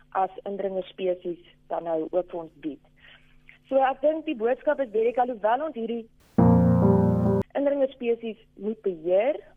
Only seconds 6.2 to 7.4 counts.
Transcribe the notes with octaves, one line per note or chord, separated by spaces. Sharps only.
F2 A#2 A#3
G3
G3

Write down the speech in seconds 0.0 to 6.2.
as indringer spesies dan nou ook vir ons bied. So ek dink die boodskap is baie alhoewel ons hierdie